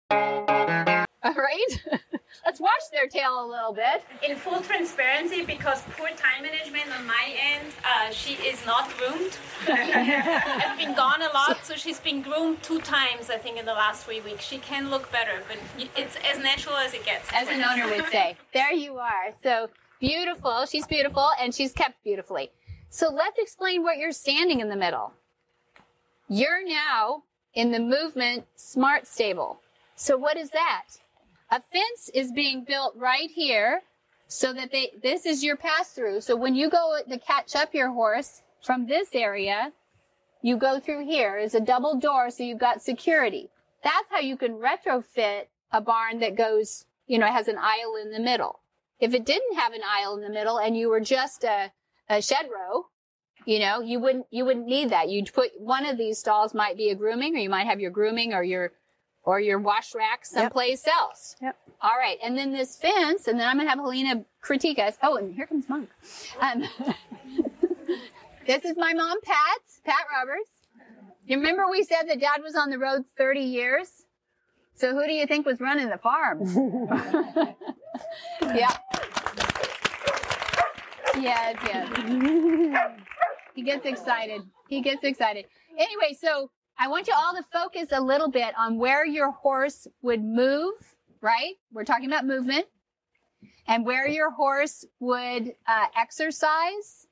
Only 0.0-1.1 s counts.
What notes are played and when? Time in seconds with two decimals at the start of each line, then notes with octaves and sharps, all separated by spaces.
0.11 C#3 G#3
0.48 C#3 G#3
0.67 E3
0.86 F3 G#3